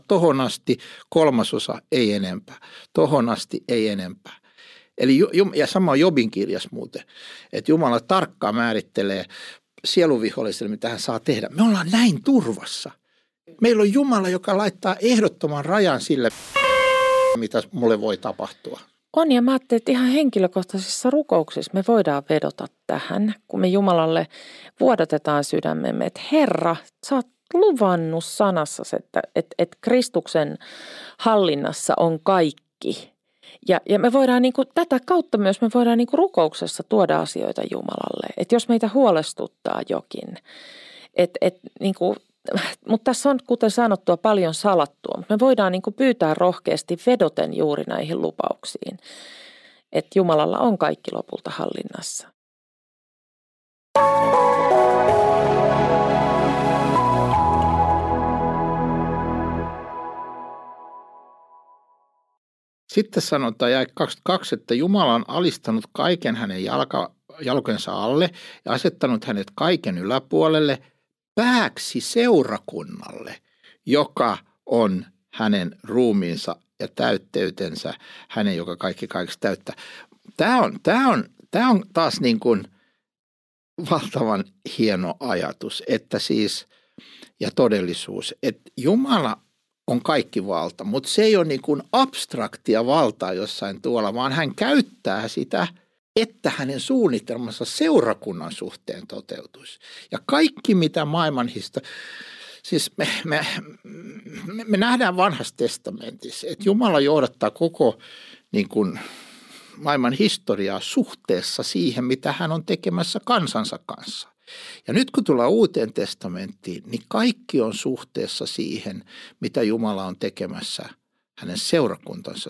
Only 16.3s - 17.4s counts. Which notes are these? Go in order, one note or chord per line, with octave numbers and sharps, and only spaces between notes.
C#5
C5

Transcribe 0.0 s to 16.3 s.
tohon asti kolmasosa, ei enempää. Tohon asti, ei enempää. Eli, ja sama Jobin kirjas muuten, että Jumala tarkkaan määrittelee sieluviholliselle, mitä hän saa tehdä. Me ollaan näin turvassa. Meillä on Jumala, joka laittaa ehdottoman rajan sille,